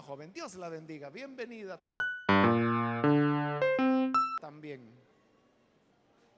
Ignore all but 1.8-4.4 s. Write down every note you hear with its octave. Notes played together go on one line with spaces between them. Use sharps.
F#6
G2
A#2
D3
C5
C4
E6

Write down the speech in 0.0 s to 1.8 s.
joven. Dios la bendiga. Bienvenida